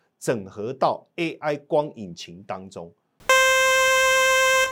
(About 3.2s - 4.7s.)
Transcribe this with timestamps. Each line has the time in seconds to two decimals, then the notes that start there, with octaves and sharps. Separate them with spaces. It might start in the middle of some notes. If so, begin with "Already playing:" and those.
3.29 C5